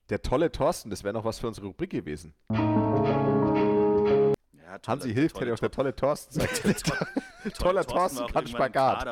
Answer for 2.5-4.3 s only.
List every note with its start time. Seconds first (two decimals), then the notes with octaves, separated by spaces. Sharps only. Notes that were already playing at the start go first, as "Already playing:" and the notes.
Already playing: A2
2.58 D#4
2.76 A3
2.92 C#3
3.10 C#4
3.27 G#3
3.42 D#4
3.59 G#3
3.77 G#4
3.94 G#3
4.10 C#3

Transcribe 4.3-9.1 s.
Ja, tolle, Hansi hilft, hätte auch der tolle Thorsten sagt. tolle, tolle, tolle Thorsten kann Spagat.